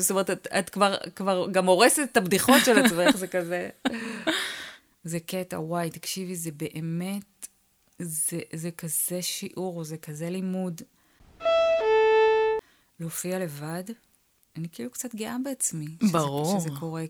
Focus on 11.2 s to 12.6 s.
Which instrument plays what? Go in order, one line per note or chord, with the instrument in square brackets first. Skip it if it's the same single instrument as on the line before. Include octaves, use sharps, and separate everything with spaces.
[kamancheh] E5
A4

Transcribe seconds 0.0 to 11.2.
זאת אומרת, את, את כבר, כבר גם הורסת את הבדיחות של עצמך, זה כזה. זה קטע, וואי, תקשיבי, זה באמת, זה, זה כזה שיעור, זה כזה לימוד.